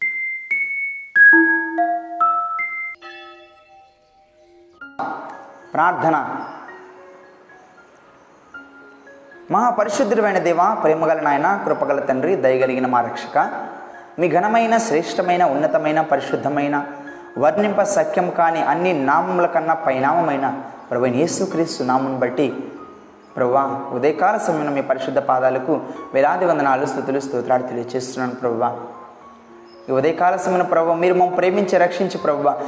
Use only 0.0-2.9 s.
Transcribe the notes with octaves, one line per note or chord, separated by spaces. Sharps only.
C7
C#7
G#6
E4
F5
E6
C7